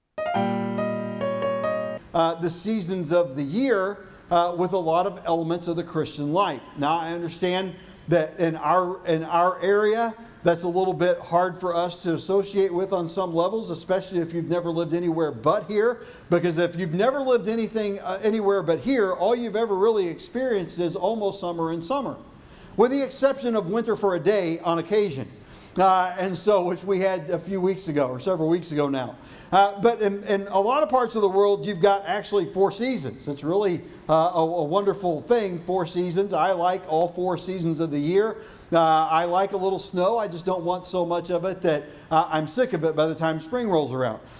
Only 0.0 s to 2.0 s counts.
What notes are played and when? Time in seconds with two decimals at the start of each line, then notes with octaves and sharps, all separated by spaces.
0.18 D#5
0.26 F5
0.34 A#2 G3 G5
0.78 D#5
1.21 C#5
1.42 C#5
1.64 D#5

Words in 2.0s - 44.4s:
uh, the seasons of the year uh, with a lot of elements of the Christian life. Now, I understand that in our, in our area, that's a little bit hard for us to associate with on some levels, especially if you've never lived anywhere but here. Because if you've never lived anything uh, anywhere but here, all you've ever really experienced is almost summer and summer, with the exception of winter for a day on occasion. Uh, and so, which we had a few weeks ago or several weeks ago now. Uh, but in, in, a lot of parts of the world, you've got actually four seasons. It's really uh, a, a, wonderful thing, four seasons. I like all four seasons of the year. Uh, I like a little snow. I just don't want so much of it that uh, I'm sick of it by the time spring rolls around.